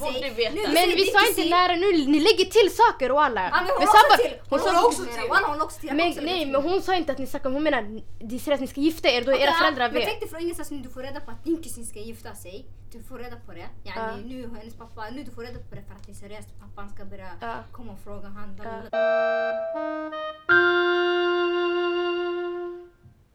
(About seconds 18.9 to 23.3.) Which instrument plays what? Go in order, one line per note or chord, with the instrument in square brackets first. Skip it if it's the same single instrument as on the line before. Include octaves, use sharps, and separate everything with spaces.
[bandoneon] A#3 G5 E6 [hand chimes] E5
[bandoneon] D#4
D#5
[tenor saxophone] F4 [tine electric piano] F6 G6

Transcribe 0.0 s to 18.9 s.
borde veta. Nu, Men säger vi sa inte kusin- nära nu, ni lägger till saker och alla. Ja, men hon Men la sa också bara- till. hon Hon sa också också till. till. Walla hon också till. Men, också nej till. men hon sa inte att ni snackar, hon menar det är seriöst, ni ska gifta er, då era Okej, föräldrar Men vet. tänk dig från ingenstans nu du får reda på att din kusin ska gifta sig. Du får reda på det. Yani, Ja. nu har hennes pappa, nu du får reda på det för att det är seriöst. Pappan ska börja Ja. komma och fråga han, den, Ja.